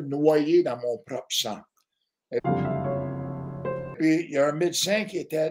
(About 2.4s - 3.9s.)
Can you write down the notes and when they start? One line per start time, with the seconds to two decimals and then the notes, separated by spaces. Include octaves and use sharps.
2.44 F#1 F2 D3 G3 F5
2.65 E5
2.84 C#5
3.65 C5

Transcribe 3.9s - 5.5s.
puis, il y a un médecin qui était